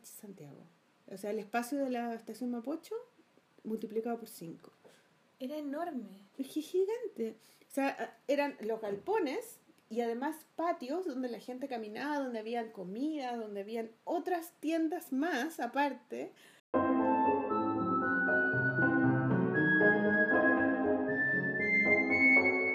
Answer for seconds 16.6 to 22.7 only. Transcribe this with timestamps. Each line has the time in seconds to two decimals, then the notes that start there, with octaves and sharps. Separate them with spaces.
16.74 C4 E4 C5 D#5
16.99 A3 A5
17.25 C#4 G#4 C5
17.50 A2 E6
17.76 F#3 C4
18.02 C4 F#6
18.26 F#4 A4 D#5
18.53 C3
18.78 E3 C4
19.04 C3
19.29 F#3 A3
19.54 D#3 G#6
19.80 G#3 D#4 G#4
20.05 A3
20.31 C4 E4 C5 D#5
20.57 C4
20.82 D#4 G#4 D#5
21.08 C#3 A6
21.33 F#3 A3 C#4
21.59 G#3 C7
21.85 C4 E4 G#4 D#5
22.10 C4 C#7
22.36 F#4 A4 C#5